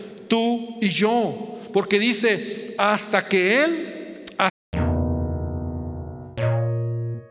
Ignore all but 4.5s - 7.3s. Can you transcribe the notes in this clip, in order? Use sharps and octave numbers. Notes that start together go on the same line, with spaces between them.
F#1 B1 E2
A#2 C#5 D#5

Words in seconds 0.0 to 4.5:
tú y yo. Porque dice, hasta que Él a